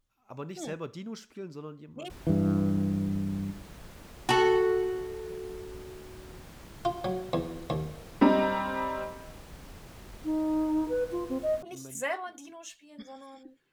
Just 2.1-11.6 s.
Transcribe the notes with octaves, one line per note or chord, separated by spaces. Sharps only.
G2 E3
F#4 A4
F4
F#3
E2
D#2
G3 C4 D#4 A#5
D#4
B4
F4
C4
D#5